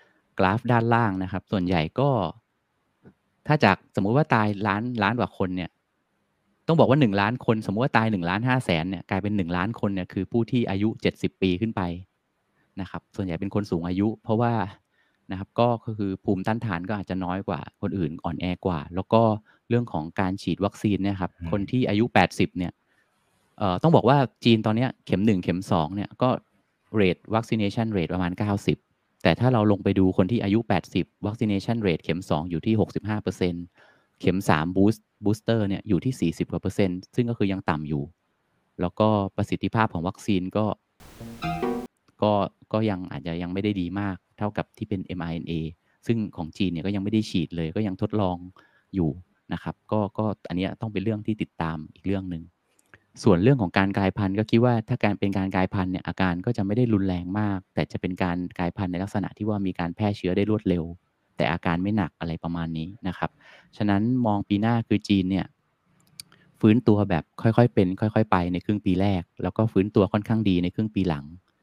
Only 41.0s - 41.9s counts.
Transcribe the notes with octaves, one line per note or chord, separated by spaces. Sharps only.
A#2
C#2 E3 F5 G5 D#6 E6
G3 A#3 B3 F#4 G4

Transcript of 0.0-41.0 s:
กราฟด้านล่างนะครับ ส่วนใหญ่ก็ถ้าจากสมมุติว่าตายล้านล้านกว่าคนเนี่ยต้องบอกว่าหนึ่งล้านคน สมมติว่าตายหนึ่งล้านห้าแสนเนี่ยกลายเป็นหนึ่งล้านคนเนี่ยคือผู้ที่อายุเจ็ดสิบปีขึ้นไปนะครับ ส่วนใหญ่เป็นคนสูงอายุ เพราะว่านะครับก็คือภูมิต้านทานก็อาจจะน้อยกว่า คนอื่นอ่อนแอกว่า แล้วก็ เรื่องของการฉีดวัคซีนเนี่ยครับอืมคนที่อายุ 80 เนี่ย เอ่อต้องบอกว่าจีนตอนเนี้ยเข็ม 1 เข็ม 2 เนี่ยก็ เรทวัคซีน a t ชันเรทประมาณ 90แต่ถ้าเราลงไปดูคนที่อายุ 80วัคซีน a t ชันเรทเข็ม 2 อยู่ที่ 65%เข็ม3 boost booster เนี่ยอยู่ที่ 40กว่าเปอร์เซ็นต์ซึ่งก็คือยังต่ำอยู่ แล้วก็ประสิทธิภาพของวัคซีนก็